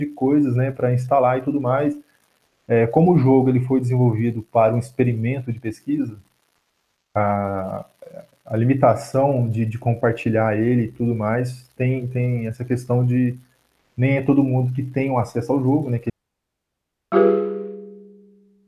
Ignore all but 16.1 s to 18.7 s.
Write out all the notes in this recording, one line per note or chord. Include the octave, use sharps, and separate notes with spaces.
G3 F4 G4 G#4 B4